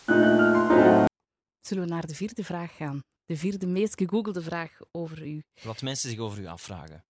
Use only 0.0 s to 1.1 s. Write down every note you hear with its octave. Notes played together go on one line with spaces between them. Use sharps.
A#2 A3 D#4 F#6
F#6
F6
C6
A2 F#3 A3 C4 D#4 A#5
A5
F#5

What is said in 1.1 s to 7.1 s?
Zullen we naar de vierde vraag gaan? De vierde meest gegoogelde vraag over u. Wat mensen zich over u afvragen.